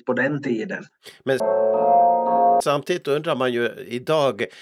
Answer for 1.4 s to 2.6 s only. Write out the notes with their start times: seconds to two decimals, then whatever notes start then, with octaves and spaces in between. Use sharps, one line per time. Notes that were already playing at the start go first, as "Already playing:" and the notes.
Already playing: A2 F#3 A3 C5
1.73 F3 A#3 D#4
2.26 C#3 F3 A#3 D#4 C#5